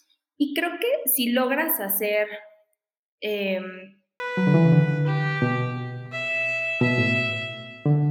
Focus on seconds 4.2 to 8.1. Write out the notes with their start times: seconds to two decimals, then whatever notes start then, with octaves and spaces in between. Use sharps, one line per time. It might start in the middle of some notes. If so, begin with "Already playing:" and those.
Already playing: B4
4.37 F#3
4.47 D3
4.54 E3
4.65 C#3
4.72 D3
5.07 G4
5.42 B2
6.12 E5
6.81 B2 E5
6.98 A2
7.86 D3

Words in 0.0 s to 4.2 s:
Y creo que si logras hacer em,